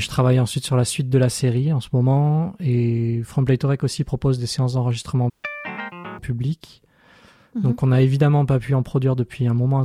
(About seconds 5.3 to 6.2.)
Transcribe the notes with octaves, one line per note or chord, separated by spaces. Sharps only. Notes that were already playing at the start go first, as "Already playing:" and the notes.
D5
D3 F#3 A3 C4 D#4
G#3 A#3 A#4 C5 G5
F3
A2 F#3 G#3